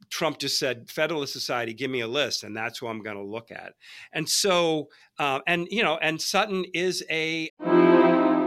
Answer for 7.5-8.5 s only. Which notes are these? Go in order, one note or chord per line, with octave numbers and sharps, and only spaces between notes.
F3 C4 D#4 E4 G4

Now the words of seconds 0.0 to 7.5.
Trump just said, Federalist Society, give me a list, and that's who I'm going to look at. And so, uh, and you know, and Sutton is a